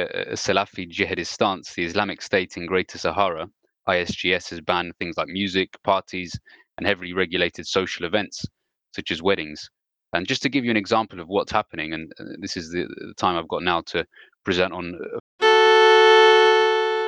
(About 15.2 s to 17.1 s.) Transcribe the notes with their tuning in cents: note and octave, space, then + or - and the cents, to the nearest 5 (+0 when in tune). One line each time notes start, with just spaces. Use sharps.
F#4 -5 A4 +0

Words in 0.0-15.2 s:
a Salafi jihadist stance, the Islamic State in Greater Sahara, ISGS, has banned things like music, parties, and heavily regulated social events, such as weddings. And just to give you an example of what's happening, and uh, this is the, the time I've got now to present on uh,